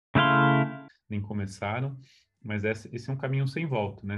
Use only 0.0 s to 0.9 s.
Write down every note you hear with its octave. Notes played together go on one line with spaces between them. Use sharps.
C#3 A3 E4 F5 C6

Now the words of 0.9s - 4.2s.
nem começaram, mas esse, é um caminho sem volta, né?